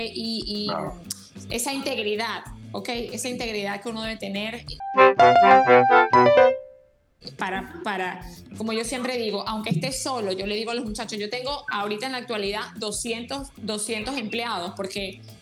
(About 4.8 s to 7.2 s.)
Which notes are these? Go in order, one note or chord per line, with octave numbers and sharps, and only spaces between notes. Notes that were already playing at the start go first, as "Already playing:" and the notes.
Already playing: G5
G3 C4
B2 F5
F5
G3 C4
G5
B2
B3 F4 A4
B2 B5
D5
B3 C5